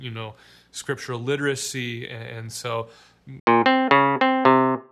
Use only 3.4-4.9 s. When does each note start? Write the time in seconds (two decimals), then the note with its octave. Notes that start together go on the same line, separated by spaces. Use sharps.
3.47 A#2
3.66 C4
3.91 C#3
4.21 C4
4.45 C3